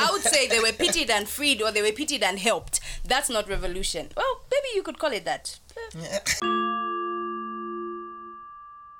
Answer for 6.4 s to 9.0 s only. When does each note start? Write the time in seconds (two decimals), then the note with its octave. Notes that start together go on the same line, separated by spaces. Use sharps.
6.42 A3 F4 D6 G#6 F7